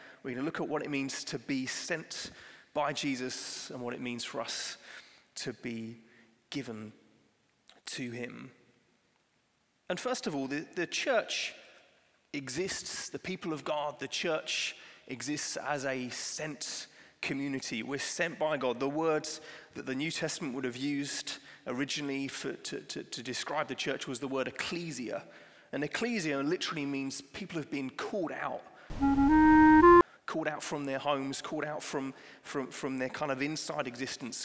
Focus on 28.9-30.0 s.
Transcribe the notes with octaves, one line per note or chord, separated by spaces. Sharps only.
C#4
C#4
D#4
F4